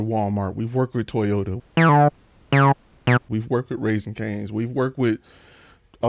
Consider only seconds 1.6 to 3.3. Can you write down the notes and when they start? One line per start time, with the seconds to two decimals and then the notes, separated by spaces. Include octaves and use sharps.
1.77 E3
1.89 D3
2.52 C#3
3.07 B2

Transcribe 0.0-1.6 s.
Walmart. We've worked with Toyota.